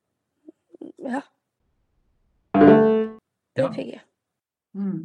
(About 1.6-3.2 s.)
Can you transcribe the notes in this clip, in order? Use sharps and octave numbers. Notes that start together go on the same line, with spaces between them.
G2
D3
A3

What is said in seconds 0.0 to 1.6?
Ja,